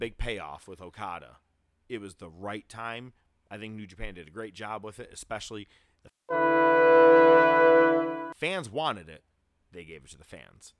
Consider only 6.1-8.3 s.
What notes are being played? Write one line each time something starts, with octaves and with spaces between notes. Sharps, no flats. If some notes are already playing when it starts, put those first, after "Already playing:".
D3 E3 E4 B4